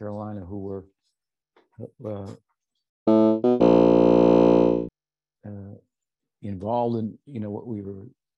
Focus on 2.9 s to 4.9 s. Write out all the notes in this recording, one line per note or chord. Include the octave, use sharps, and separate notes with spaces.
A2
B2
A#1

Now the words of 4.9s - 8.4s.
uh, involved in you know what we were